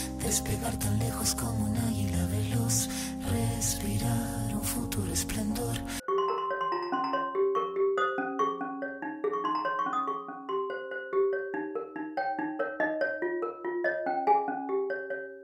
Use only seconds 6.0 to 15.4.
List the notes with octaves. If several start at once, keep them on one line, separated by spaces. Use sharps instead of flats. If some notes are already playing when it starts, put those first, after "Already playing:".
Already playing: C5
G4 C#6
C6
A#4 A#5
C6
C#5
C6
F4 A#5
A#5
C#4 C6
A#5
C#5 C6
G4
A#4 C#6
G4
C5 D#6
C#4
G#4 C#6
C#4
C#5
D#4
G#4
C#6
D#4 C6
A#5
C#5 C6
C#6
C#4
D#6
G#4 C#6
C#4
G4 C6
C5
C5
G4
C#5
D#4
A#4
D#4
C#5 G5
D#4
A#4 C#5
D#4 D#5
C#5
F4
A#4
F4
C#5 D#5
C#4 G5
G#4 G#5
C#4
G4
C#5
C#5